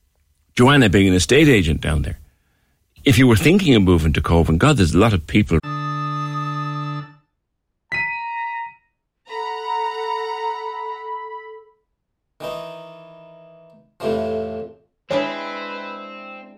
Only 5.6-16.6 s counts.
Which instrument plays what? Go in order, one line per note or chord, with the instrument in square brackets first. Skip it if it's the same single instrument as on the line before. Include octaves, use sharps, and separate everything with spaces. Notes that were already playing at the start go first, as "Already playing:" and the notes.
[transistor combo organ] D3 A5 E6 [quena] D#6
[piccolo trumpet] A#5 [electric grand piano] B6 D#7
[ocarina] A4 [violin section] F#5 A#5 [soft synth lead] B5
[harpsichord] D#3 E3 D#4
F2 A2 C3 E3 F3
[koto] G#3 D4 E4 [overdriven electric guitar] C4 [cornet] B4 [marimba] C#5